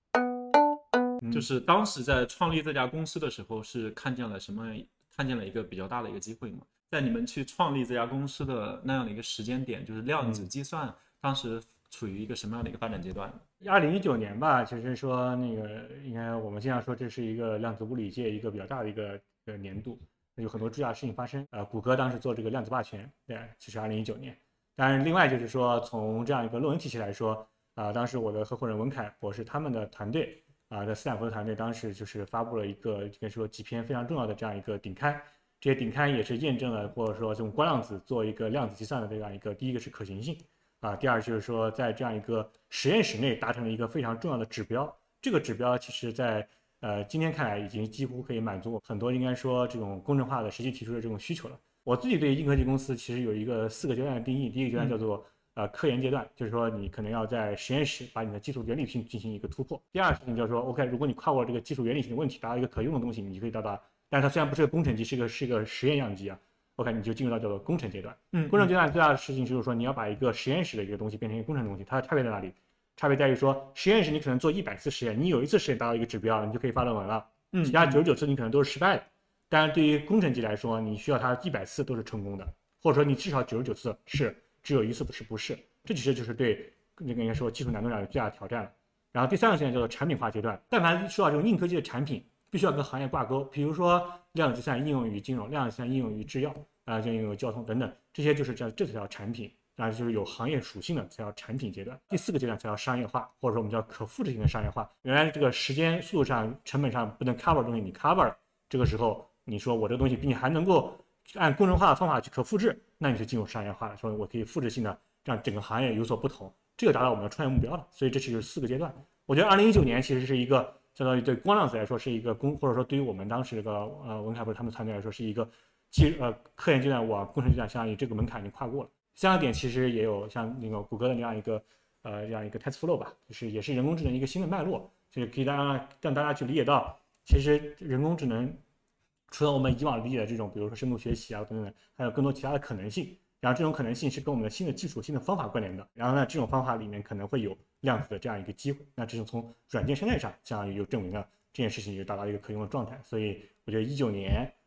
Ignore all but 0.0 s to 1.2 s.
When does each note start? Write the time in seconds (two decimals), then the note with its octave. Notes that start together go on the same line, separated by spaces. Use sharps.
0.15 B3
0.54 D4
0.94 B3